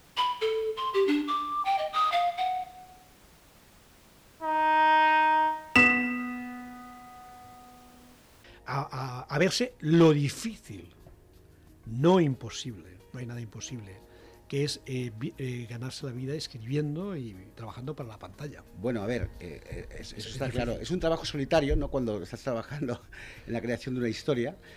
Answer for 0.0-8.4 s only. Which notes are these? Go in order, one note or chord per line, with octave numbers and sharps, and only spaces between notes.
B5
A4
C6
G4
D4
D6
G5
D#5
D#6
F5
F#5
D#4
B3 D#6 B6 E7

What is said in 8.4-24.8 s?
a, a- a verse lo difícil, no imposible, no hay nada imposible, que es eh, eh, ganarse la vida escribiendo y trabajando para la pantalla. Bueno, a ver, eh, eh, es- eso Es está claro. Es un trabajo solitario, ¿no? Cuando estás trabajando en la creación de una historia